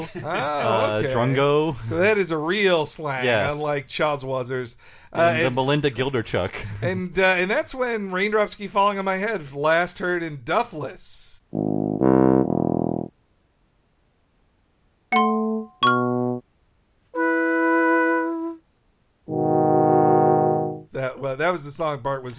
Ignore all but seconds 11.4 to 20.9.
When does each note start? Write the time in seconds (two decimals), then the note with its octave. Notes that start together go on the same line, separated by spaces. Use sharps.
11.53 G#1
11.99 C2
12.44 E1
15.12 A3 F#5 C6
15.83 B2 C#6 F6
17.16 E4 B4
19.30 G#2 B2 D#3 F#4